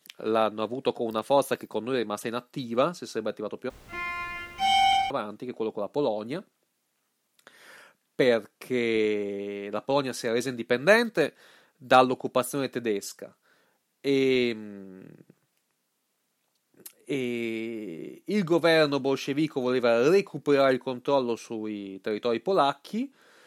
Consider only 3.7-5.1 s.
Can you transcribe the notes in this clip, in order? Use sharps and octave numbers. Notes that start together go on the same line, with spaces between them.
F4
F#5 G5